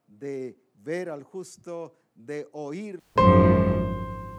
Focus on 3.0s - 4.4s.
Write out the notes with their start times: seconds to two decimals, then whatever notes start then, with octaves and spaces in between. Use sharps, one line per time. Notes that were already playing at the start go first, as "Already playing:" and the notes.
3.18 G#1 F#2 F3 C5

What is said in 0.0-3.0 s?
de ver al justo, de oír